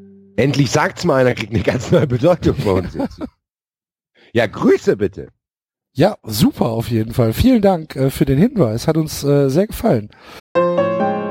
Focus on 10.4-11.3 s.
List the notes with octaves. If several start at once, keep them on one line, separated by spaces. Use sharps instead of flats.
F3 C5
A2 C#5
G#3 G5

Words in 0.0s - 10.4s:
Endlich sagt's mal einer, kriegt eine ganz neue Bedeutung bei uns jetzt. ja, Grüße bitte. Ja, super auf jeden Fall. Vielen Dank äh, für den Hinweis. Hat uns äh, sehr gefallen.